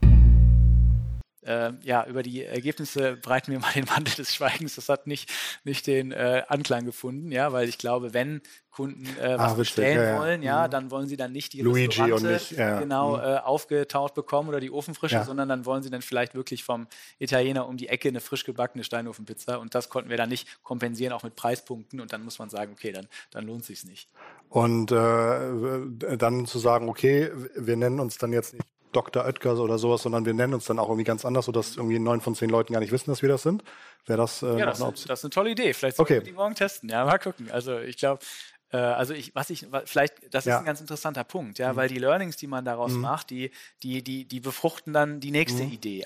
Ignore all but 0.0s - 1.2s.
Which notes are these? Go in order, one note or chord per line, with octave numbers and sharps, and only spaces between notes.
A#1